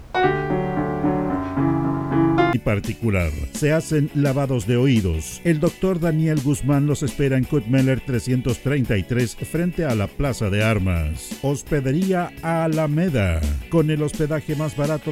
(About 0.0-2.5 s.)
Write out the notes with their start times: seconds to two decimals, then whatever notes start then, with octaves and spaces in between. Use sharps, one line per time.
0.15 F#4
0.23 D2 G4
0.50 D3 F#3
0.77 D2
1.04 D3 F#3
1.30 F#2
1.57 C#3 E3
1.84 F#2
2.11 C#3 E3
2.38 F4